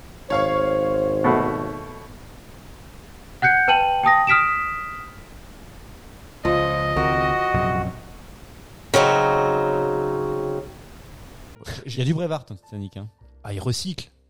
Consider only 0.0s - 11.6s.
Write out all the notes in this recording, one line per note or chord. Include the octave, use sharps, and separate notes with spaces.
G#1 C5 C#5 F5 C#6
B2 A3 F#5
F#5 F#6 G6 C#7
B4 G5 A5 D#7 F#7
G5 A5 D#6 A#6
D#6 F6 B6 D7 E7
C#2 F3 D#5
C#2 D#3 C4 F#4 A#4
A#1 F#2 C3
C#3 F#3 C4 D#4